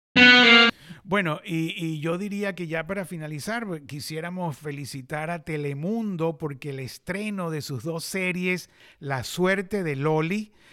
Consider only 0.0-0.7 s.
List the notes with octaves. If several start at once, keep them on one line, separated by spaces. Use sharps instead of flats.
B3
A#3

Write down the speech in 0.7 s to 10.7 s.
Bueno, y, y, yo diría que ya para finalizar, pues, quisiéramos felicitar a Telemundo porque el estreno de sus dos series, La suerte de Loli